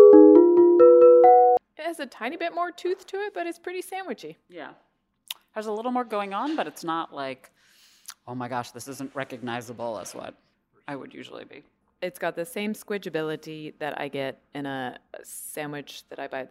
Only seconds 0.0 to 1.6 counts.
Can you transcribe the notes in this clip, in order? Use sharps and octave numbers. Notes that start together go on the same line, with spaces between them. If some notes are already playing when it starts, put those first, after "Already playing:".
Already playing: G#4 B4
D#4
F4
F4
B4
B4
F#5